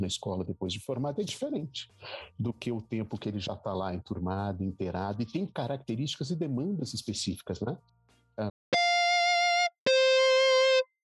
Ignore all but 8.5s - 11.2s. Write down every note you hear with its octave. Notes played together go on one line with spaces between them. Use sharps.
F5
C5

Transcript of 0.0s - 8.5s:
na escola depois de formado é diferente do que o tempo que ele já está lá enturmado, inteirado, e tem características e demandas específicas, né? Ah,